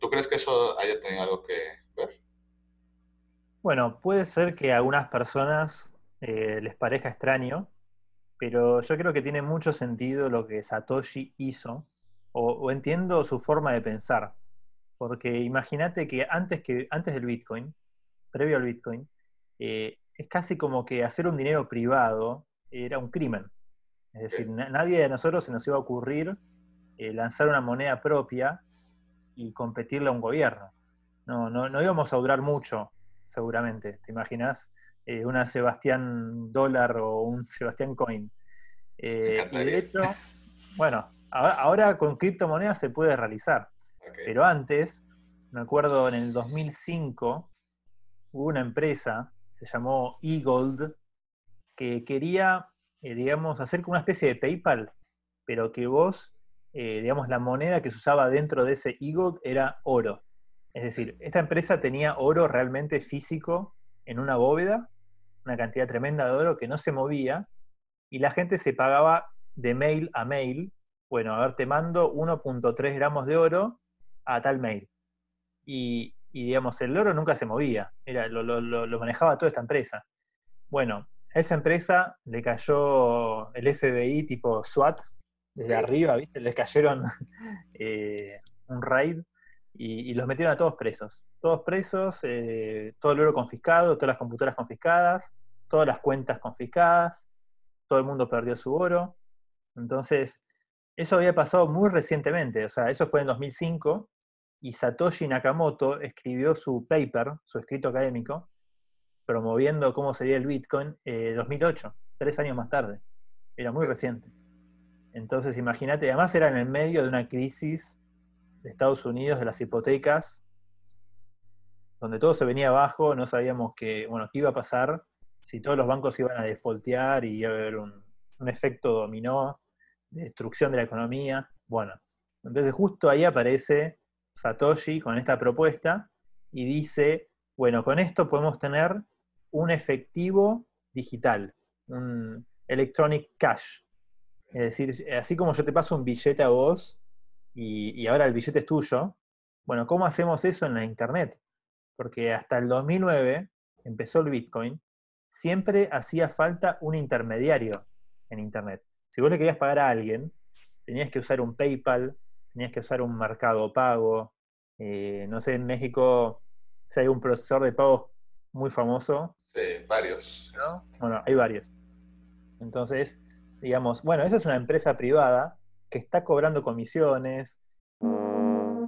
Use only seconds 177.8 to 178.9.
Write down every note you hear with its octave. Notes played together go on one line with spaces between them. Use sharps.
G#2 A#3